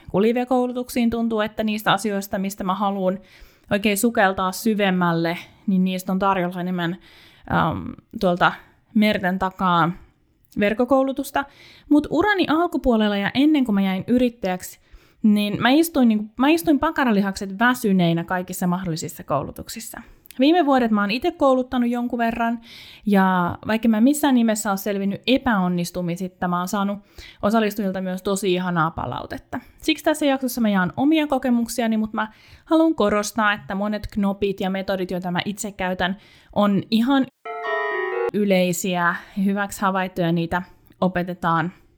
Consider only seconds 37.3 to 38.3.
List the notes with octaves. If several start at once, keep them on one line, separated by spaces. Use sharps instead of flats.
A4 F5
G#4 E5 B5 C#6 A#6
F#4 G4
A#4 B4 G#5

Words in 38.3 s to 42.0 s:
yleisiä, hyväksi havaittuja, niitä opetetaan